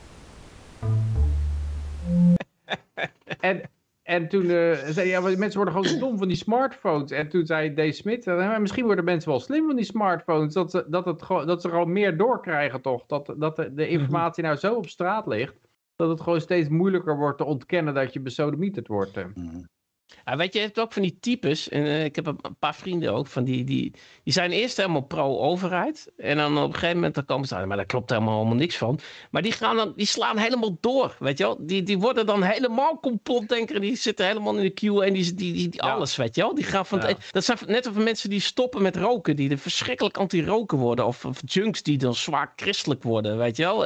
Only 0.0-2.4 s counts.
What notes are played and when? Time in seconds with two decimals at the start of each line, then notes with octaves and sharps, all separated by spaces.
0.83 A2
1.16 D2
2.04 F3